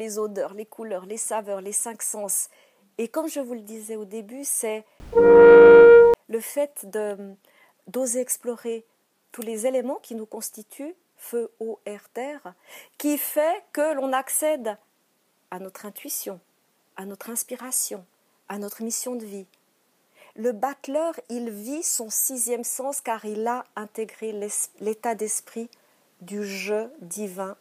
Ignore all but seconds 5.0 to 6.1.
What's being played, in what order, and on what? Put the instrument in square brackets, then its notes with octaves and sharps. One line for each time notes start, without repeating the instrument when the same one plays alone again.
[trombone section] G2 F3 A#4